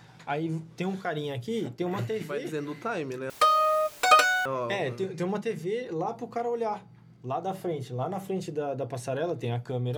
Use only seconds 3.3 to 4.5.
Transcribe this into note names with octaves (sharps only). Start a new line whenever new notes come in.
D#5
F#5
D#5
F#5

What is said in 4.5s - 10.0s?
Ó, É, tem, tem uma TV lá pro cara olhar. Lá da frente. Lá na frente da, da passarela tem a câmera.